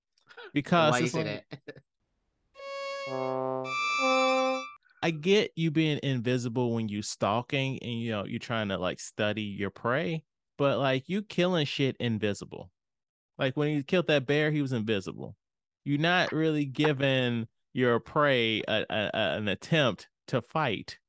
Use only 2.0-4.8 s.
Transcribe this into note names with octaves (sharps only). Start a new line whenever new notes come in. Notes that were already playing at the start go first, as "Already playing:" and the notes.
C#5
C3
D6 E6
C4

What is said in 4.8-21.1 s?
I get you being invisible when you stalking and you know you're trying to like study your prey, but like you killing shit invisible. Like when he killed that bear, he was invisible. You're not really giving your prey a, a, a- an attempt to fight.